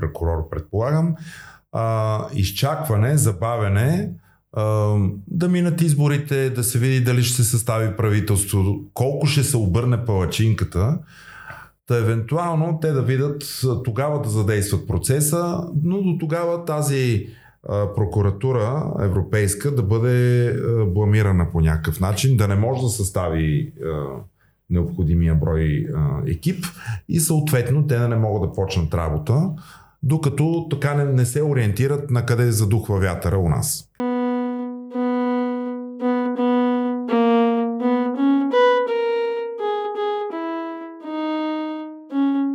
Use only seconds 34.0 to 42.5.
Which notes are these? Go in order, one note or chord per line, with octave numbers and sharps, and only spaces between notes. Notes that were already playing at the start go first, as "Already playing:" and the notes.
Already playing: B3
B3
B3
B3
A#3
B3
C#4
B4
A#4
G#4
G#4
E4
D#4
C#4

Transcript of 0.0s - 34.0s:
прокурор, предполагам, а, изчакване, забавяне, а, да минат изборите, да се види дали ще се състави правителство, колко ще се обърне палачинката, Та евентуално те да видят тогава да задействат процеса, но до тогава тази прокуратура европейска да бъде бламирана по някакъв начин, да не може да състави необходимия брой екип и съответно те да не могат да почнат работа, докато така не, не се ориентират на къде задухва вятъра у нас.